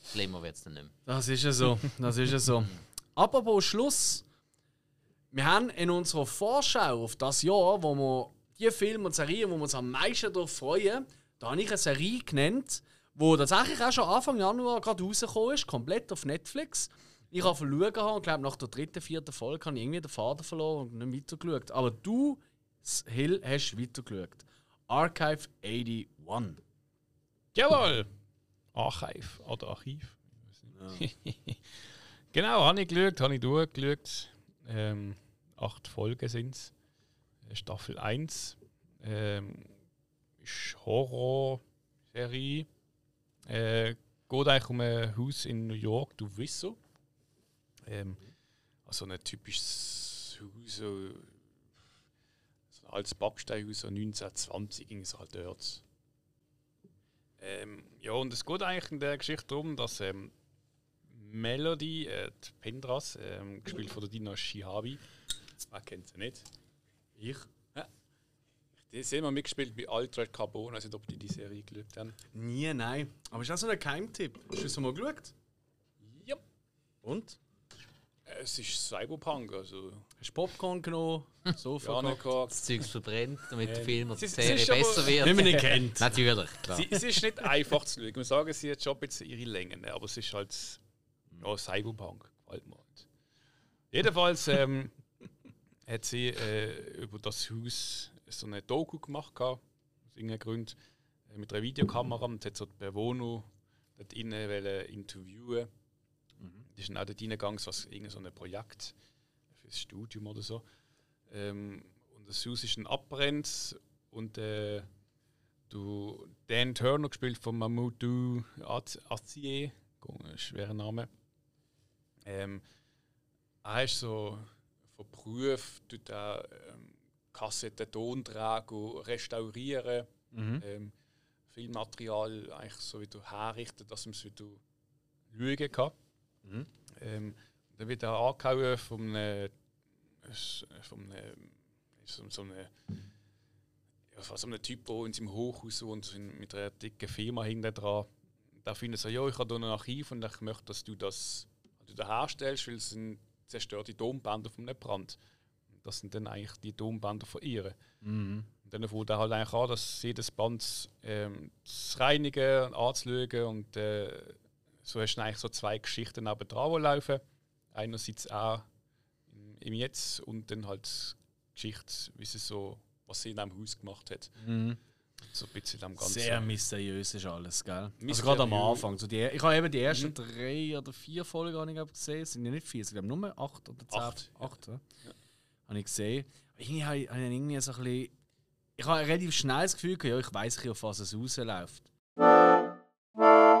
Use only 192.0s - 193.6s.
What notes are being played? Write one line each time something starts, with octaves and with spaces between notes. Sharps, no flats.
F3 B3 D4 A4 D5
A3 E4 A4 D5 F5